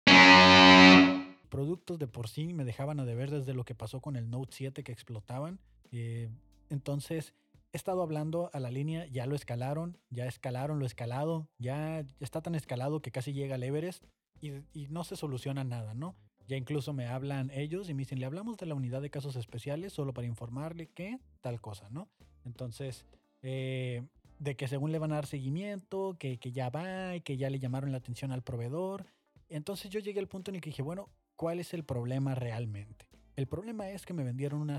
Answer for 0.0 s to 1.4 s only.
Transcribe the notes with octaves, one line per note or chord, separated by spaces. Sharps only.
F#3 C#4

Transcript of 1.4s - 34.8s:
productos de por sí me dejaban a deber desde lo que pasó con el Note 7 que explotaban. Eh, entonces, he estado hablando a la línea, ya lo escalaron, ya escalaron lo escalado, ya, está tan escalado que casi llega al Everest y, y, no se soluciona nada, ¿no? Ya incluso me hablan ellos y me dicen, le hablamos de la unidad de casos especiales solo para informarle que tal cosa, ¿no? Entonces, eh, de que según le van a dar seguimiento, que, que ya va y que ya le llamaron la atención al proveedor. Entonces yo llegué al punto en el que dije, bueno, ¿cuál es el problema realmente? El problema es que me vendieron una